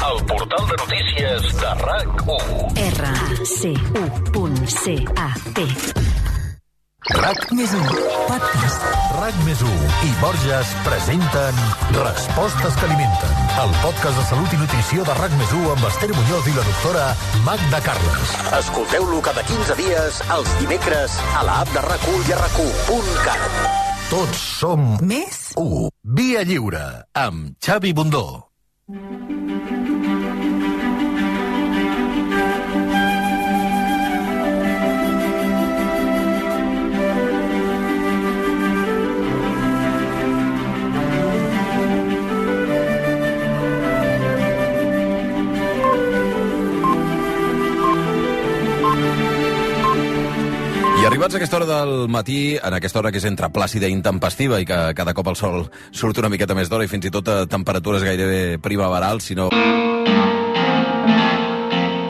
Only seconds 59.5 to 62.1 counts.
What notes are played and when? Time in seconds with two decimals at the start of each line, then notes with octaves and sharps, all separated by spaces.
59.52 A2 A#3
60.07 G2 A3
60.56 F2
60.62 E2 C4
60.76 A#3
60.90 A#3
61.03 A3
61.09 E2
61.18 F2
61.72 F2